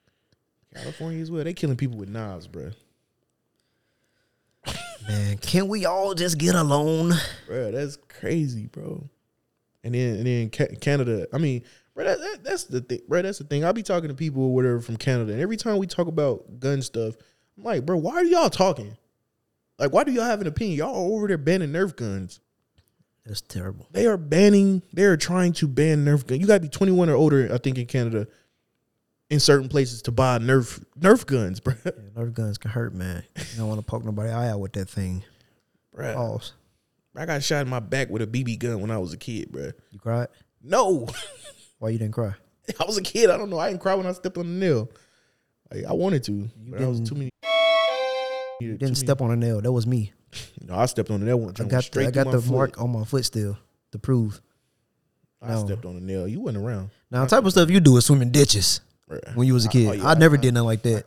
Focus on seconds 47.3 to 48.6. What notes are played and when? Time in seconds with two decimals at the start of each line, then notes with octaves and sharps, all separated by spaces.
47.44 E5 C#6
47.91 C5 G5